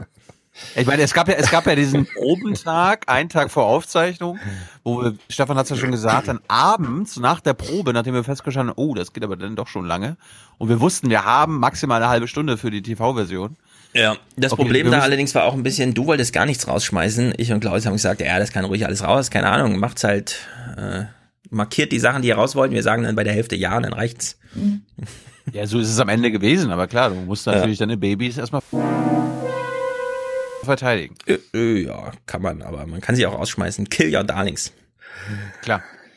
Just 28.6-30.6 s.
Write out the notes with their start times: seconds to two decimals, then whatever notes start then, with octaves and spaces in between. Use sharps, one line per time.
28.72 C3 E3 A#3 B3 D4 D#4
29.40 B4 C5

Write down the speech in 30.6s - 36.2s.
verteidigen. Ja, kann man, aber man kann sie auch rausschmeißen. Kill your darlings. Klar.